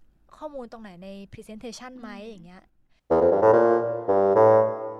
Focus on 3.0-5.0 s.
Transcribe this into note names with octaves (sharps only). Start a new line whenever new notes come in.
E2
F2
G2
A2
A#2
G2
A2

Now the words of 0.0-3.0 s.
ข้อมูลตรงไหนใน Presentation ไหมอืมอย่างเงี้ย